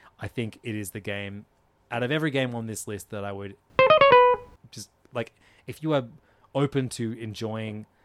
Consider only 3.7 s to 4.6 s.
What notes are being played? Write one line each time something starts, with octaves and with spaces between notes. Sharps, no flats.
C5
D#5
C#5
B4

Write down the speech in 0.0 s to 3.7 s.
I think it is the game out of every game on this list that I would